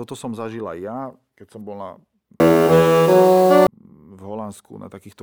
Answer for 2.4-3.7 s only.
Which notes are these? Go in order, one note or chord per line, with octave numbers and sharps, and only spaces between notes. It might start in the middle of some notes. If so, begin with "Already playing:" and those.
Already playing: E2
E3
F#3
D4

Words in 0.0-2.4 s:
toto som zažil aj ja, keď som bol na,